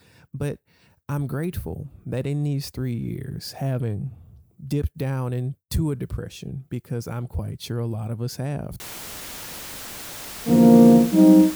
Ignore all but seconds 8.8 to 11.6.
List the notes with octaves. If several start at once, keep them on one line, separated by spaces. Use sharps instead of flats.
E2 D3 F3 A#3
F#3 G3 C4 D#4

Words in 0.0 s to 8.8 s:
But I'm grateful that in these three years, having dipped down into a depression because I'm quite sure a lot of us have.